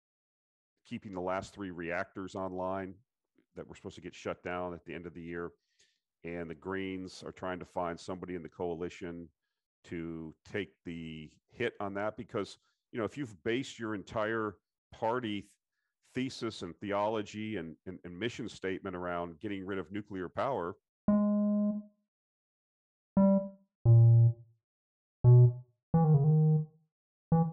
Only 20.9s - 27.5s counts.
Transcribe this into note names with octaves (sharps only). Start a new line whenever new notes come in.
G#3
G3
A#2
B2
E3
D#3
C#3
D#3
E3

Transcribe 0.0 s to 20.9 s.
keeping the last three reactors online that were supposed to get shut down at the end of the year. And the greens are trying to find somebody in the coalition to take the hit on that because you know if you've based your entire party thesis and theology and, and, and, mission statement around getting rid of nuclear power